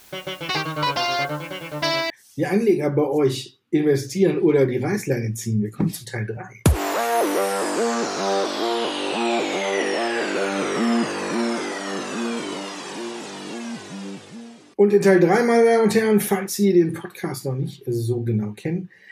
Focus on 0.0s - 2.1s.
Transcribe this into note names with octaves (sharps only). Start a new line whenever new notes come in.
F#3
F#3
E3
F#4
D#3 G4
D#3
D3
B4
C#3
B2 F4
C3
C#3
D3
E3
F#3
E3
D3
D3 E4
C#3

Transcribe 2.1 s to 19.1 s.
die Anleger bei euch investieren oder die Reißleine ziehen. Wir kommen zu Teil 3. Und in Teil 3, meine Damen und Herren, falls Sie den Podcast noch nicht so genau kennen,